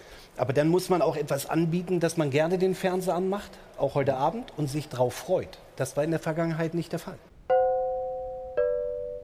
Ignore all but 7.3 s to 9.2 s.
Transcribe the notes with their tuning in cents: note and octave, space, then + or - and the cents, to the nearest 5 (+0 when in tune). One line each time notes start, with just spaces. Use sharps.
C5 -20 F#5 +0
B4 +0 D5 +0